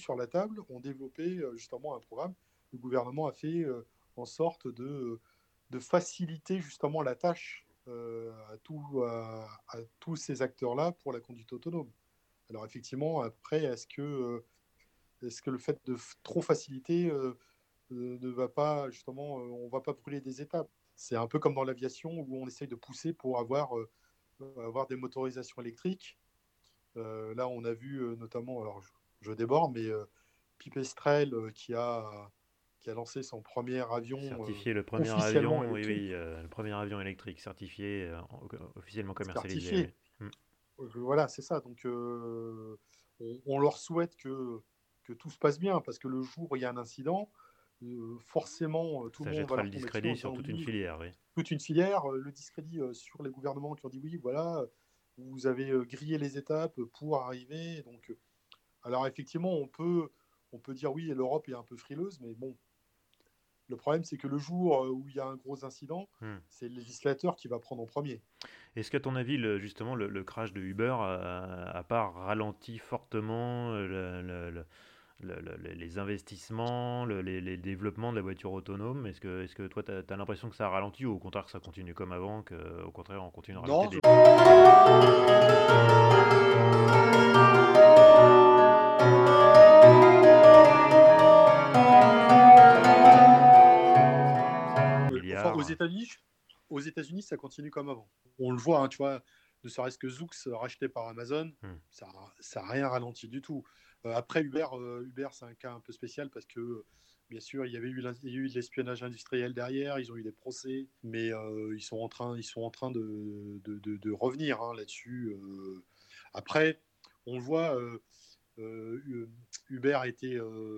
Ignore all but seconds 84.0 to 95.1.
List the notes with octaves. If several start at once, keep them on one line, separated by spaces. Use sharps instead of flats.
B2 D#4
E4
F4
G#3 F#4
G4
B2 A4
G#4
A4
G#3 G#4
G#4
A4
A#2 A#4
A4
G3 A#3 G#4
A4
A#2
A4
A#4
G3 A#3 A4
A#4
B2 G4
F4
G#3 D#4
D4
B2
G#3
B2 C#4
D4
G#3
D#4
B2 E4
F4
G#3 D#4
D4
D#4
C#3 D4
D#4
E3 G#3
D4
C#3 C#4
B3
E3
G#3
A#3
C#3 B3
A#3
F3 A3
B3
C4
C#3 B3
F3 A3
C#3
E3 A3
C#3